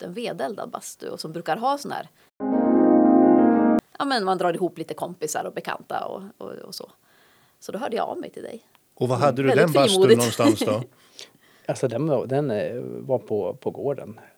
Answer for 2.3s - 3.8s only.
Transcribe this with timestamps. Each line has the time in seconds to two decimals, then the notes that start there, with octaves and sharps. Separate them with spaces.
2.40 G#3 C4
2.52 A#3 D#4
2.65 C4 F4
2.76 A#3 D#4
3.05 C4 F4
3.22 G#3
3.38 A#3
3.55 A#3 D#4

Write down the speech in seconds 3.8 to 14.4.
ja men man drar ihop lite kompisar och bekanta och, och, och så. Så då hörde jag av mig till dig. Och var hade du den bastun någonstans då? Alltså den var, den eh, var på, på gården.